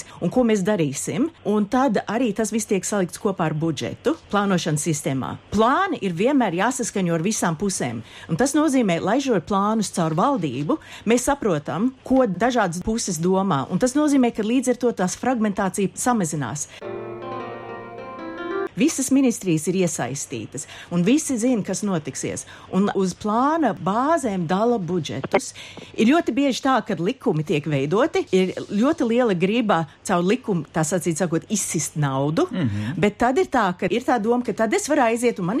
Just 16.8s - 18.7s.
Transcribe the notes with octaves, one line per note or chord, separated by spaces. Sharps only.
A#2 G3 A3
C4
B3
A#3
A#3
C4
E4
F4
G4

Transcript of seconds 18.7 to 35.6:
Visas ministrijas ir iesaistītas un visi zina, kas notiksies. Un uz plāna bāzē iestādēm dala budžetus. Ir ļoti bieži tā, ka likumi tiek veidoti, ir ļoti liela grība caur likumu, tā sacīt, sakot, izsist naudu, mm -hmm. bet tad ir tā, ka ir tā doma, ka tad es varu aiziet un man